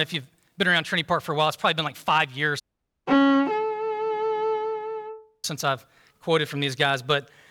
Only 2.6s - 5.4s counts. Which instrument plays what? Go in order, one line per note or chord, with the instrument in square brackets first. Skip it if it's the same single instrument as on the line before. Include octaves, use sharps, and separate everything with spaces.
[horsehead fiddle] C#4
A4